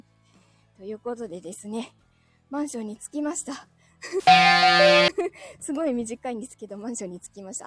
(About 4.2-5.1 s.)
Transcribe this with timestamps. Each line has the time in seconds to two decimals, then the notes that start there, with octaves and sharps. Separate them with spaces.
4.27 F3 F#5
4.45 G5
4.63 F#5
4.79 D5